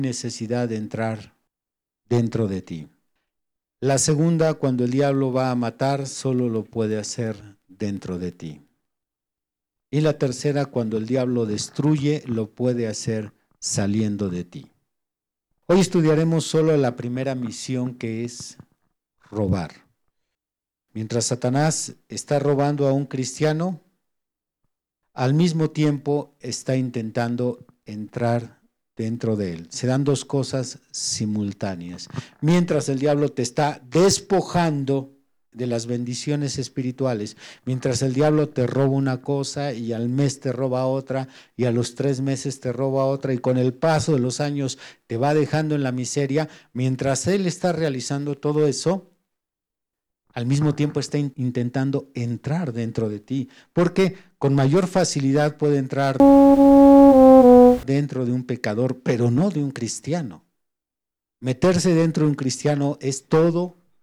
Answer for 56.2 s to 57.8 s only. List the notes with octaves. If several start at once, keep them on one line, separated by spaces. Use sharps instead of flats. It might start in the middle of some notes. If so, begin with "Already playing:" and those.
Already playing: C#4
C#4
C4
B3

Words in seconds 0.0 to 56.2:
necesidad de entrar dentro de ti. La segunda, cuando el diablo va a matar, solo lo puede hacer dentro de ti. Y la tercera, cuando el diablo destruye, lo puede hacer saliendo de ti. Hoy estudiaremos solo la primera misión que es robar. Mientras Satanás está robando a un cristiano, al mismo tiempo está intentando entrar dentro de él. Se dan dos cosas simultáneas. Mientras el diablo te está despojando de las bendiciones espirituales, mientras el diablo te roba una cosa y al mes te roba otra y a los tres meses te roba otra y con el paso de los años te va dejando en la miseria, mientras él está realizando todo eso, al mismo tiempo está intentando entrar dentro de ti, porque con mayor facilidad puede entrar